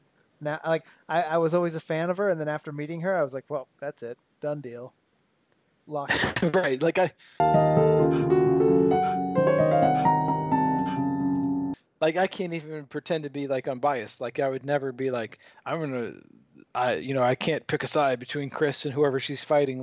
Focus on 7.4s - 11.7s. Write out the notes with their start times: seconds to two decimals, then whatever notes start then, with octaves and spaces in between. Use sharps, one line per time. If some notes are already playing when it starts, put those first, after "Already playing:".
Already playing: D#2 D#3 F5 A5
7.54 D#3 D#5
7.77 D#2 A4
7.99 C#3 F4
8.22 C#3
8.30 F#4
8.46 C#3
8.60 A4
8.68 F#2
8.91 F#2 F#5
9.14 F#2
9.35 D#3 C5
9.47 C#5
9.58 D#3 D#5
9.71 F5
9.82 C2 F#5
10.05 D#3 A#5
10.28 C3 A#5
10.52 C2 A5
10.74 F#2
10.97 C#3
11.20 F#2
11.43 C#3